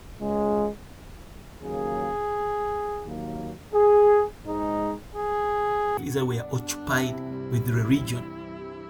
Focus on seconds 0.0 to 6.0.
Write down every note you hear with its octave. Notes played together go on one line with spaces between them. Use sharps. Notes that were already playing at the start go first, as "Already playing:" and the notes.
C#2 C#3 G#3
D#2 C#3 F#3 A#3 G#4
D#2 D#3 F#3 A#3
G#4
G#2 G#3 D#4
G#4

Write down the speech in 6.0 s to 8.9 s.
of Israel were occupied with religion.